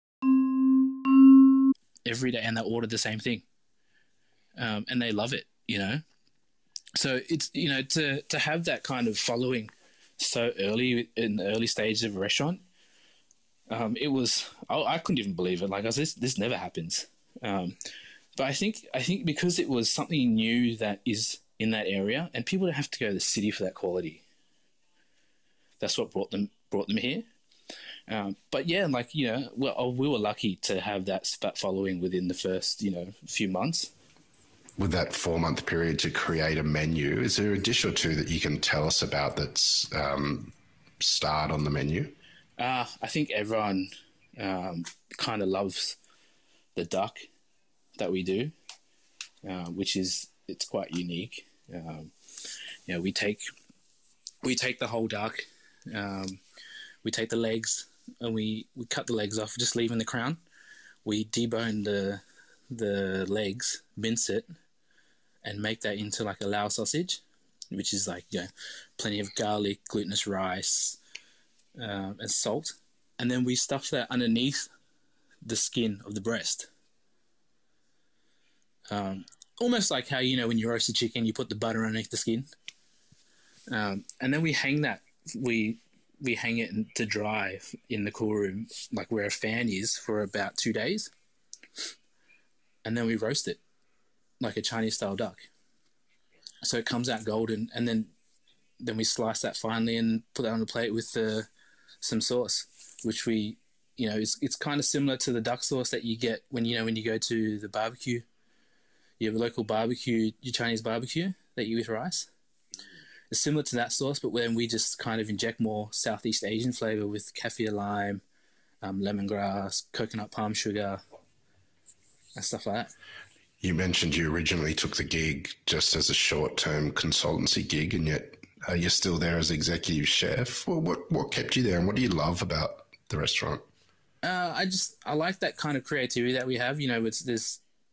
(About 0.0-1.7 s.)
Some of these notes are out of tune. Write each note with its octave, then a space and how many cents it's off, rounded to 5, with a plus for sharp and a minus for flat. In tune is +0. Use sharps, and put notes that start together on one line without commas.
C4 +10
C4 +40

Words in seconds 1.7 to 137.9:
every day and they order the same thing, um, and they love it. You know, so it's you know to to have that kind of following so early in the early stages of a restaurant um, it was I, I, couldn't even believe it. Like I was, this this never happens. Um, but I think I think because it was something new that is in that area, and people don't have to go to the city for that quality. That's what brought them brought them here. Um, but yeah, like you know, well, oh, we were lucky to have that that following within the first you know few months. With that four month period to create a menu, is there a dish or two that you can tell us about that's um, starred on the menu? Uh, I think everyone um, kind of loves the duck that we do, uh, which is it's quite unique. Um, you know, we take we take the whole duck, um, we take the legs, and we, we cut the legs off, just leaving the crown. We debone the the legs, mince it, and make that into like a Lao sausage, which is like you know, plenty of garlic, glutinous rice, uh, and salt, and then we stuff that underneath the skin of the breast. Um, almost like how you know when you roast a chicken, you put the butter underneath the skin, um, and then we hang that we we hang it to dry in the cool room, like where a fan is, for about two days, and then we roast it like a Chinese style duck. So it comes out golden, and then then we slice that finely and put that on the plate with the some sauce, which we you know, it's it's kind of similar to the duck sauce that you get when you know when you go to the barbecue. You have a local barbecue, your Chinese barbecue that you eat rice. It's similar to that sauce, but then we just kind of inject more Southeast Asian flavor with kaffir lime, um, lemongrass, coconut palm sugar, and stuff like that. You mentioned you originally took the gig just as a short term consultancy gig, and yet uh, you're still there as executive chef. Well, what, what kept you there, and what do you love about the restaurant? Uh, I just I like that kind of creativity that we have. You know, it's this,